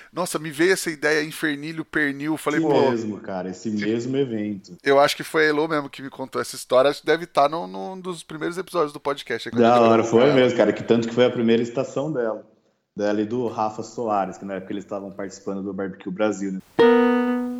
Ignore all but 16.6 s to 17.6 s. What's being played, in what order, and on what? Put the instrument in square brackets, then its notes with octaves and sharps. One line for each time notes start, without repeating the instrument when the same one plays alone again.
[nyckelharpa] B3 [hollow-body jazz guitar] A#4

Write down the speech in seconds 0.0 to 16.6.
nossa, me veio essa ideia infernilho, pernil. Falei, esse pô. mesmo, cara, esse mesmo evento. Eu acho que foi a Elo mesmo que me contou essa história. Acho que deve estar num, num dos primeiros episódios do podcast. Da hora, foi mesmo, cara, que tanto que foi a primeira estação dela. Dela e do Rafa Soares, que na época eles estavam participando do Barbecue Brasil, né,